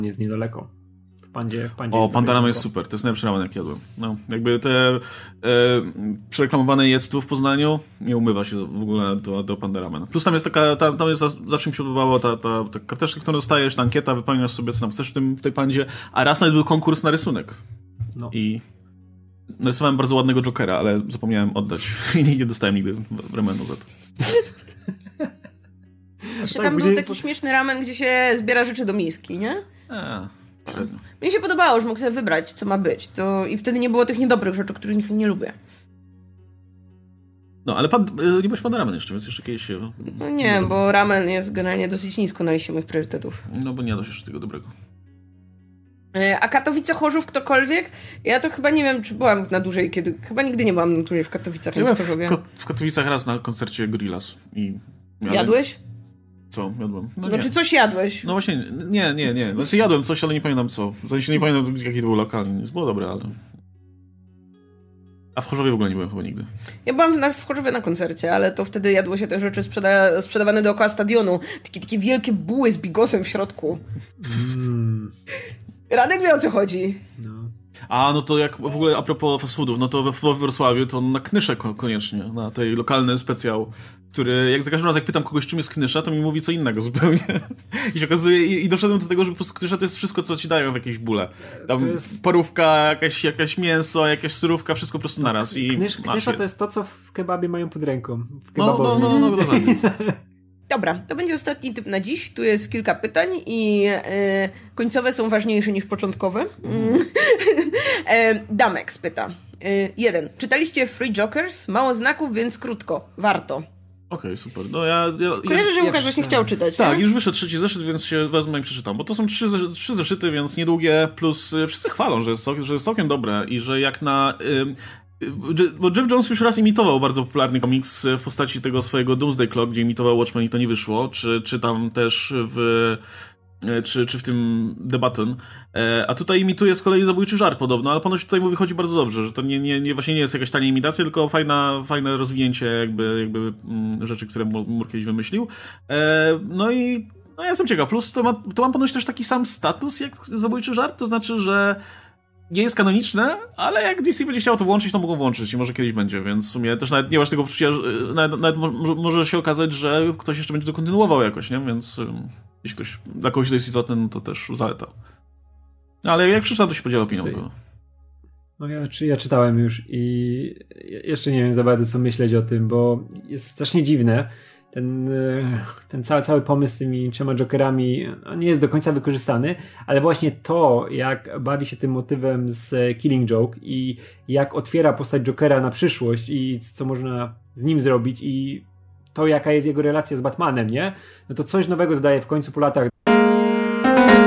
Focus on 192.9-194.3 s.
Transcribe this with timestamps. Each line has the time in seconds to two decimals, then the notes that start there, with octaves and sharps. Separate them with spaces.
193.07 G#3 A#3
193.84 C4
193.97 B3
194.08 G#3 A#3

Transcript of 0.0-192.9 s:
jest niedaleko. Pandzie, w pandzie O, jest Pandarama jest super, to jest najlepszy ramen jak jadłem. No, jakby te e, przereklamowane jedz tu w Poznaniu nie umywa się w ogóle do, do Pandaramen. Plus tam jest taka, tam, tam jest za- zawsze mi się podobało ta, ta, ta karteczka, którą dostajesz, ta ankieta, wypełniasz sobie co tam chcesz w, tym, w tej pandzie, a raz nawet był konkurs na rysunek. No. I narysowałem bardzo ładnego Jokera, ale zapomniałem oddać i nie dostałem nigdy ramenu za to. Jeszcze tak, tam później- był taki śmieszny ramen, gdzie się zbiera rzeczy do miski, nie? A, średnio. Mnie się podobało, że mógł sobie wybrać, co ma być. To... I wtedy nie było tych niedobrych rzeczy, których nie lubię. No, ale pan, e, nie byłeś Pandaramen jeszcze, więc jeszcze kiedyś. No nie, bo ramen jest generalnie dosyć nisko na liście moich priorytetów. No, bo nie się jeszcze tego dobrego. E, A Katowice, Chorzów, ktokolwiek? Ja to chyba nie wiem, czy byłam na dłużej, kiedy... Chyba nigdy nie byłam na dłużej w Katowicach, Ja byłem w w. Ko- w Katowicach raz na koncercie Gorillaz i... Jadłeś? Co? Jadłem. No, nie. Znaczy coś jadłeś? no właśnie, nie, nie, nie. Znaczy jadłem coś, ale nie pamiętam co. W sensie nie pamiętam jaki to był lokal. Było dobre, ale... A w Chorzowie w ogóle nie byłem chyba nigdy. Ja byłam na, w Chorzowie na koncercie, ale to wtedy jadło się te rzeczy sprzeda sprzedawane dookoła stadionu. Takie, takie wielkie buły z bigosem w środku. Mm, Radek wie o co chodzi. no. A, no to jak w ogóle a propos fast foodów, no to we, Wrocławiu to na Knysze ko- koniecznie, na tej lokalny specjał, który jak za każdym razem jak pytam kogoś czym jest Knysza, to mi mówi co innego zupełnie. I się okazuje, i, i doszedłem do tego, że po prostu Knysza to jest wszystko, co ci dają w jakiejś bóle. Tam jest- parówka, jakaś, jakaś mięso, jakaś surówka, wszystko po prostu naraz. I Knysz, knysza to jest to, co w kebabie mają pod ręką. W No, no, kebabowni. no, no, no, dokładnie. dobra, to będzie ostatni typ na dziś. Tu jest kilka pytań i e, końcowe są ważniejsze niż początkowe. Mm. e, Damex pyta. E, jeden. Czytaliście Free Jokers? Mało znaków, więc krótko. Warto. Okej, okay, super. No ja, ja, Kojarzę, że Łukasz ja właśnie chciał czytać. Tak, nie? już wyszedł trzeci zeszyt, więc się wezmę i przeczytam. Bo to są trzy, trzy zeszyty, więc niedługie, plus y, wszyscy chwalą, że jest, że jest całkiem dobre i że jak na... Bo Jeff Jones już raz imitował bardzo popularny komiks w postaci tego swojego Doomsday Clock, gdzie imitował Watchmen i to nie wyszło, czy, czy tam też w czy, czy w tym The Button. E, a tutaj imituje z kolei zabójczy żart podobno, ale ponoć tutaj mu wychodzi bardzo dobrze, że to nie, nie, nie, właśnie nie jest jakaś tania imitacja, tylko fajna, fajne rozwinięcie jakby, jakby mm, rzeczy, które Mur kiedyś wymyślił. E, no i no ja jestem ciekaw. Plus to ma, to ma ponoć też taki sam status jak zabójczy żart, to znaczy, że nie jest kanoniczne, ale jak DC będzie chciał to włączyć, to mogą włączyć i może kiedyś będzie, więc w sumie też nawet nie masz tego poczucia, nawet, nawet może, się okazać, że ktoś jeszcze będzie to kontynuował jakoś, nie? Więc jeśli ktoś, dla kogoś to jest istotne, no to też zaleta. Ale jak przeczytam, to się podziela opinią. No ja, czy, ja czytałem już i jeszcze nie wiem za bardzo co myśleć o tym, bo jest strasznie dziwne, ten, e, ten cały, cały pomysł z tymi trzema Jokerami nie jest do końca wykorzystany, ale właśnie to, jak bawi się tym motywem z Killing Joke i jak otwiera postać Jokera na przyszłość i co można z nim zrobić i to, jaka jest jego relacja z Batmanem, nie? No to coś nowego dodaje w końcu po latach